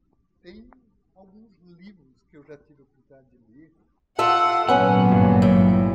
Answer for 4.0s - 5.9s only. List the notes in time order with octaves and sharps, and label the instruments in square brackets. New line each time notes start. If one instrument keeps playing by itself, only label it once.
[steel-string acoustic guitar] F4 A4 E5 [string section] F#5
[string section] G#1 A#2 F#3 [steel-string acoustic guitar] B3 C#4 [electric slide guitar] F#5
[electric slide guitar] G2
[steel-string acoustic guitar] A2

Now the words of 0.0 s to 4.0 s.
tem alguns livros que eu já tive a oportunidade de ler,